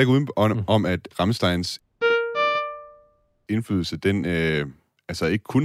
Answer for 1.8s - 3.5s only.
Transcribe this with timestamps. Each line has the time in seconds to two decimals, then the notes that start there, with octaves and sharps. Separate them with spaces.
2.02 A#4
2.36 D5